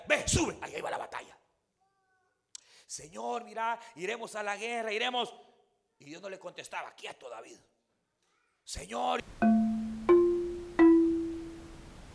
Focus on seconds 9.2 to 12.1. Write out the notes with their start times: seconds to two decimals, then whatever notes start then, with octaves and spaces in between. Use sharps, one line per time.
9.42 A3
10.09 F4
10.79 E4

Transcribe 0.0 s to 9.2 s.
ve, sube, ahí va la batalla. Señor, mira, iremos a la guerra, iremos. Y Dios no le contestaba, quieto David. Señor,